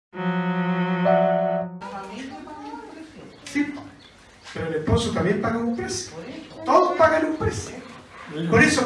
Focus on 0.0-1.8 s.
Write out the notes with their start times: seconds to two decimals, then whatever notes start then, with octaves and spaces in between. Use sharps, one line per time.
0.14 F3 F#3
1.05 D5 E5 F#5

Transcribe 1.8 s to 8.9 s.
familia paga un precio. Sí, pero el esposo también paga un precio. Todos pagan un precio. Por eso,